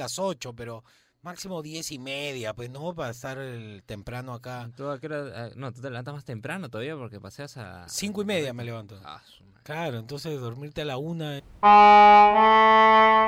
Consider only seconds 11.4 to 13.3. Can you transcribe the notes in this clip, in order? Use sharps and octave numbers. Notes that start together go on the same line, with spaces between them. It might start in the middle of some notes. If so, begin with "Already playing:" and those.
G#3
A3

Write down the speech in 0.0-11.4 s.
las 8, pero máximo diez y media, pues no, para estar el- temprano acá. ¿Tú a qué hora- no, tú te levantas más temprano todavía porque paseas a... Cinco y media me levanto. Ah. Claro, entonces dormirte a la una